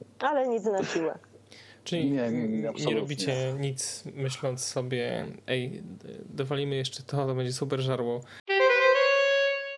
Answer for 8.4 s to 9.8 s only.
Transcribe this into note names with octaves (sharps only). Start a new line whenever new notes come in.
G4
C5
B4
C5
C#5